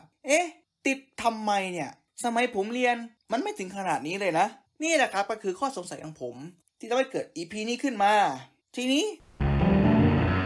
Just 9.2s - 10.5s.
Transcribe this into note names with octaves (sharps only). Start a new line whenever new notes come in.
C#2
D#2 F3 G3
B2 A3 D4
F#1 F#2 D3 A#3
A#1 E2 A#2
F#2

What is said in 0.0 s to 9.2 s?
เอ๊ะติดทำไมเนี่ยสมัยผมเรียนมันไม่ถึงขนาดนี้เลยนะนี่แหละครับก็คือข้อสงสัยของผม ที่ทำให้เกิด EP นี้ขึ้นมา ทีนี้